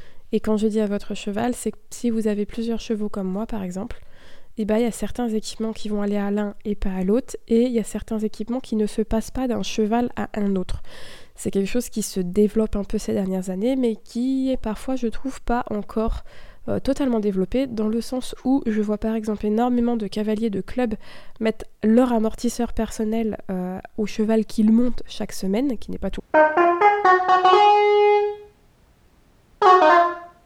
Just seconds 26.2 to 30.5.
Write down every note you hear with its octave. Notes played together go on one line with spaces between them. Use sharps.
D#4
F4
G#4
F#4
F#4
F#4
G#4
G#4
F#4
D#4
F4